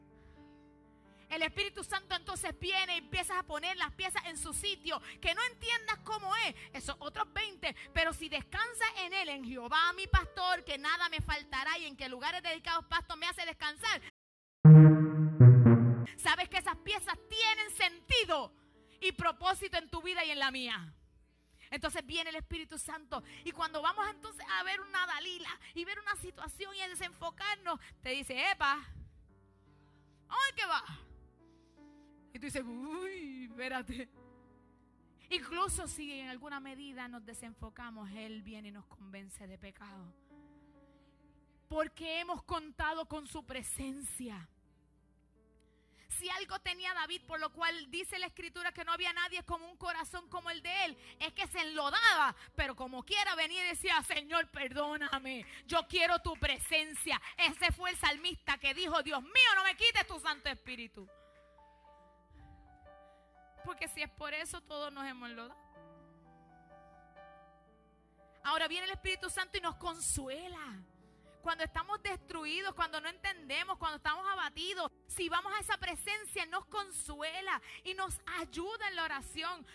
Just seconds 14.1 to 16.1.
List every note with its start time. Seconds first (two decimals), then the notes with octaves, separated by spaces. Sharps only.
14.65 D#3
15.40 B2
15.66 A#2